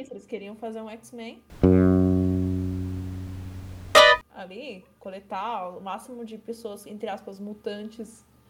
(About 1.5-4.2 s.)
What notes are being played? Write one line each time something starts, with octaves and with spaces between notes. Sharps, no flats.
F#2
B4 D5 D#5